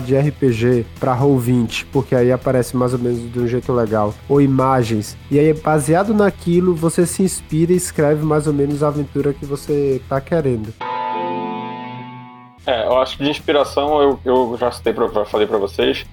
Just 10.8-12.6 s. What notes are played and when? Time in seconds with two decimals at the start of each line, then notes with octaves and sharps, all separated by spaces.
10.81 B2 B3 F#4 A#4 C5 D#5 A5
11.13 F3 A3 C4
11.84 C#6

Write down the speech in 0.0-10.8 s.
de RPG para Roll20, porque aí aparece mais ou menos de um jeito legal. Ou imagens. E aí, baseado naquilo, você se inspira e escreve mais ou menos a aventura que você tá querendo.